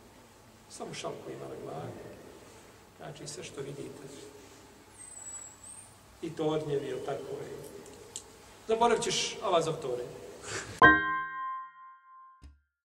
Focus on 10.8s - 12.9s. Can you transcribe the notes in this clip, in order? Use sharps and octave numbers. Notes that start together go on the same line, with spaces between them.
C6 G6 A#6